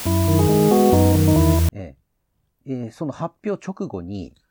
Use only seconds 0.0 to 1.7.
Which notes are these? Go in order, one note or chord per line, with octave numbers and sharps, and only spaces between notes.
F#2 E4
D#3
G#4
G#3
B3 F#4
F#2 D#4
D#3
D#4
E2 E4